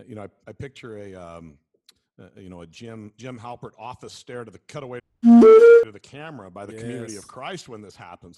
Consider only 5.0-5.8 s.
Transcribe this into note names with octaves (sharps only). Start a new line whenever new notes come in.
A#3
A4
A#4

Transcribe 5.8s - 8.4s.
to the camera by the community of christ when this happens